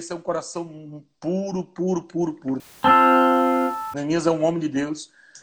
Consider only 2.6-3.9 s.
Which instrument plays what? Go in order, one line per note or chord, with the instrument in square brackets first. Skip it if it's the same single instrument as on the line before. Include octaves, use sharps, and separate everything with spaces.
[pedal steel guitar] C4 F4 [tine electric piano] A5 E6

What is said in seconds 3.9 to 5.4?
Neemias é um homem de Deus.